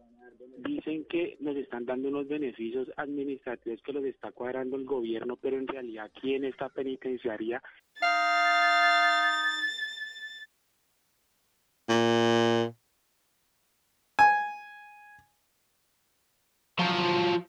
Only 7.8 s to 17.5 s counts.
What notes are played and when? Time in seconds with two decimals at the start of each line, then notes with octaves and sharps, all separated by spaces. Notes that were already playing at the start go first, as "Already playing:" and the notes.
8.03 D#4 F5 A6
11.89 A#2
14.19 G#5
16.79 F3 F#3